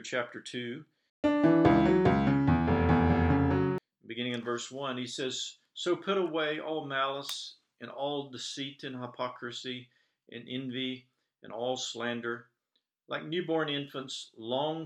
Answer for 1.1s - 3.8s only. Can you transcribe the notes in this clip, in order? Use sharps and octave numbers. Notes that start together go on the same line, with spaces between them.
D4
E3
C#2
F#3
C#2
C#3
E2
F1
E2
F1
C#3
F#3